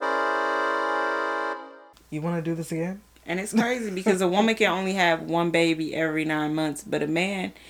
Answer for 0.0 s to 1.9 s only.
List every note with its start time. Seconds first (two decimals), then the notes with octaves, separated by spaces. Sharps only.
0.01 C#4 E4 G#4 A#4 C5 D5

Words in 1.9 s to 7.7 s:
you want to do this again? And it's crazy because a woman can only have one baby every nine months, but a man